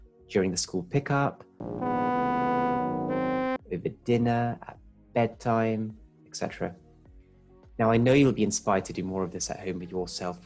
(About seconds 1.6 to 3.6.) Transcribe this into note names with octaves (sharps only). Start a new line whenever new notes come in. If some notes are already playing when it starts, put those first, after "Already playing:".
Already playing: A#1 G#2 D#3
B3
C#2 C3 E3 A3
G#1 F#2 D#3 F#3
C4